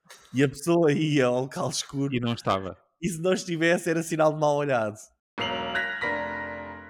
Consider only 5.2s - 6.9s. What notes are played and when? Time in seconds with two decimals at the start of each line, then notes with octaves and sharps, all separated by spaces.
5.38 E1 B1 A#4 C7 F7 F#7
5.75 F6 F#6 G#6 A#6 B6 F7
6.01 F1 D4 A#4 B5 A#6 B6